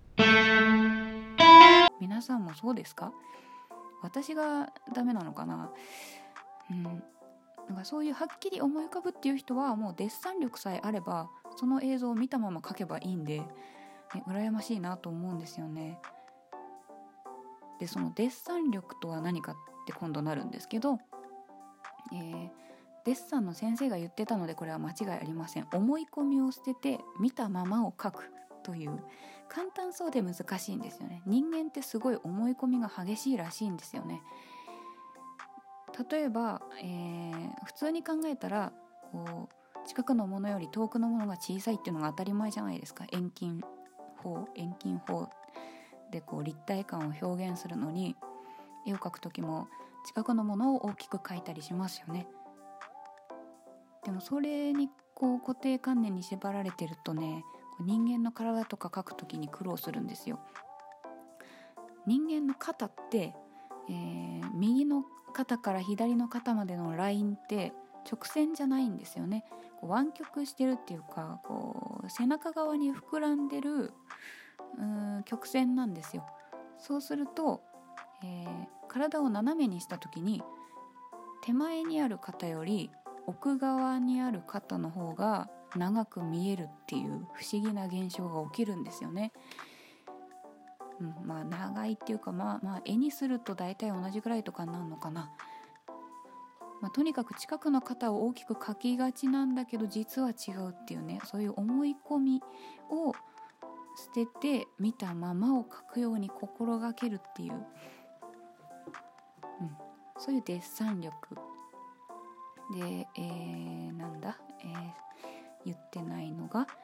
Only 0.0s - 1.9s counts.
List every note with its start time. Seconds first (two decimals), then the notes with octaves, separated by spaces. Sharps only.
0.19 A3
1.40 E4
1.61 F4